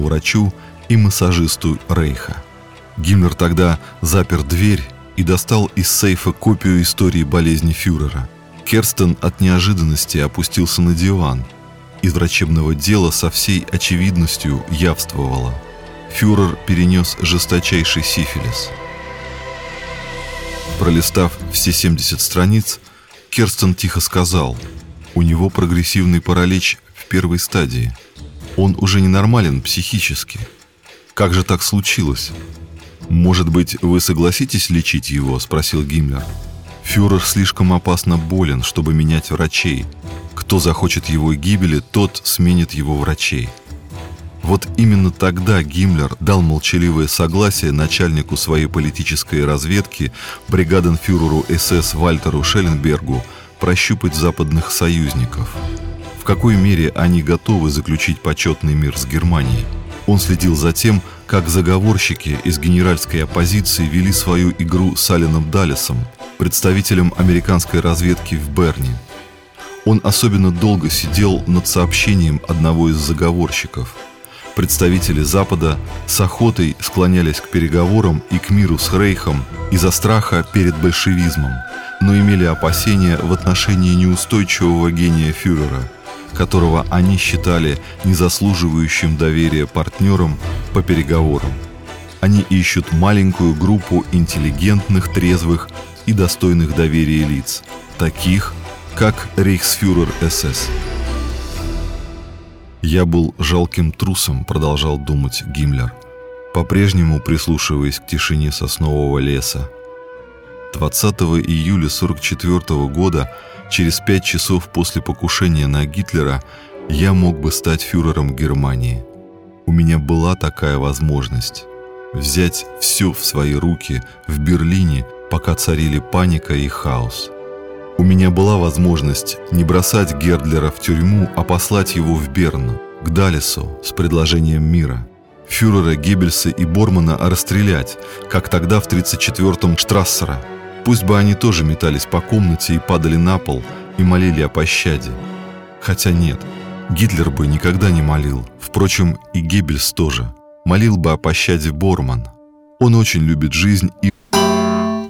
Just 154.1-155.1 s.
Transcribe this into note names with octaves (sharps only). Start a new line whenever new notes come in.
F#2 A3 G4 B5 F#7